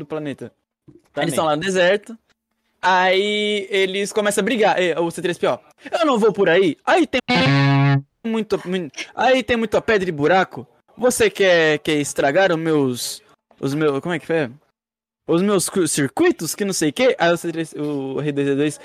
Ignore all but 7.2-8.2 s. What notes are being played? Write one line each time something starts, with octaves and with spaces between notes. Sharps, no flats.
B3
F3
C4
C#3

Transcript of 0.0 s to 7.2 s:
do planeta. também. Eles estão lá no deserto. Aí eles começam a brigar. É, o C3PO. Eu não vou por aí. Aí tem